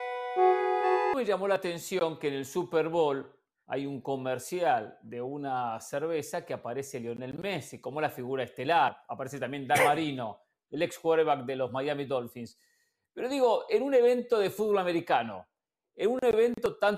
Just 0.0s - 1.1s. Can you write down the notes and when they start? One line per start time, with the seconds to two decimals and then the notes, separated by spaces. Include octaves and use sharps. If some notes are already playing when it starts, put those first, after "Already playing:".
Already playing: B4 F#5
0.37 F#4 G#4
0.82 F#4 A5